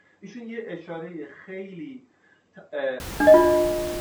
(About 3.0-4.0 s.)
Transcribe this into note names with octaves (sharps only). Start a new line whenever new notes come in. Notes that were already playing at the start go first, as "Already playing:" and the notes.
D4
D#5
F4